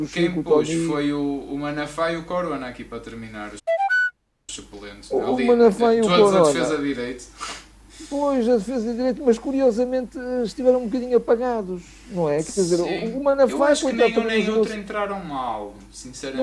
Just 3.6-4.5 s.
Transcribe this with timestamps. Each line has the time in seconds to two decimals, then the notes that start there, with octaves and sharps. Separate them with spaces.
3.67 E5
3.79 G5
3.90 F#6